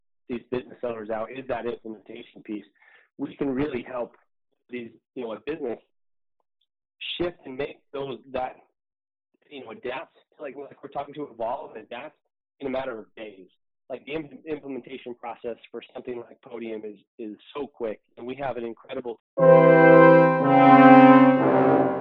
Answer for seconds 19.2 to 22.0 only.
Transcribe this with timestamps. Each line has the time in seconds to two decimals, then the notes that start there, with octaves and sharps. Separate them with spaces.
19.39 E3 C4 E4 G4 B4 C5
20.41 C#3 C4
21.38 F#1 C2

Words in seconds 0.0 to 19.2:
these business owners out is that implementation piece. We can really help these you know a business shift and make those that you know, adapt, like, like we're talking to evolve and adapt in a matter of days. Like the implementation process for something like Podium is is so quick, and we have an incredible